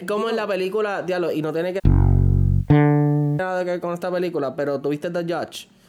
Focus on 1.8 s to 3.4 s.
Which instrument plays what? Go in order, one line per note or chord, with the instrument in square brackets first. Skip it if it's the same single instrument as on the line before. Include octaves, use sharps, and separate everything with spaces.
[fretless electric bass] F#1
D3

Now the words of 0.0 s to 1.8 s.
es como en la película, diablo, y no tiene que